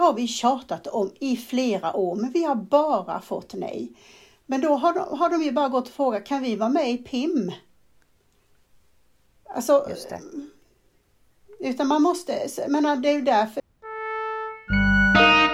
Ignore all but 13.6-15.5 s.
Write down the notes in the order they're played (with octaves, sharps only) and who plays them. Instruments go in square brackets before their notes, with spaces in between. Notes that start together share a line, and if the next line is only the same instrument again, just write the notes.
[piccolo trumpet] A4
[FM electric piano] G1 C#7 [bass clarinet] G3 [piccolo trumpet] F#6
[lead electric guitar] D#4 [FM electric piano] A#4 F5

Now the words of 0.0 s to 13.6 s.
har vi tjatat om i flera år men vi har bara fått nej. Men då har de, har de ju bara gått och frågat, kan vi vara med i PIM? Alltså, utan man måste, menar, det är ju därför,